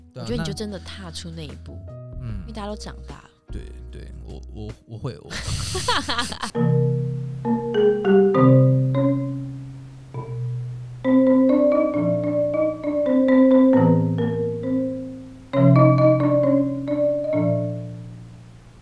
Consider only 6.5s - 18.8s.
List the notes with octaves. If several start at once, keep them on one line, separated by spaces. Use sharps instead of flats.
C3 E3 A#3 A#4
A#3 A#4
G#3 G#4
G3 G4
C3 D#3 C4 C5
C#4 C#5
B2
C4 C5
C4 C5
D4 D5
D#4 D#5
A#2 F3 D4 D5
D4 D5
D#4 D#5
D4 D5
C4 C5
C4 C5
C4 C5
A2 E3 B3 B4
A#3 A#4
C4 C5
C3 F3 C#4 C#5
D#4 D#5
D#4 D#5
D4 D5
C#4 C#5
D4 D5
D#5
A#2 F3 D4 D5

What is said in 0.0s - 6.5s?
对、啊，我觉得你就真的踏出那一步，嗯。因为，大家都长大了，对对，我我我会我。